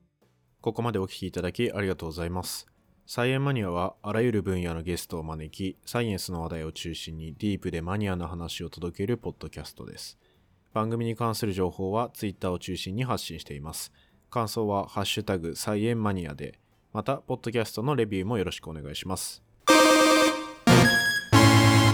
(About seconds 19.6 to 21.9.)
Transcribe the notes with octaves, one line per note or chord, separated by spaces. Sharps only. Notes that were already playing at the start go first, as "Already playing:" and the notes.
D#4 C5 D6
B2 F3 A#3
G#6
A2 C#4 C6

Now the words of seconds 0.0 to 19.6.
ここまでお聞きいただきありがとうございます。サイエンマニアはあらゆる分野のゲストを招き、サイエンスの話題を中心にディープでマニアな話を届けるポッドキャストです。番組に関する情報はツイッターを中心に発信しています。感想はハッシュタグサイエンマニアで、また、ポッドキャストのレビューもよろしくお願いします。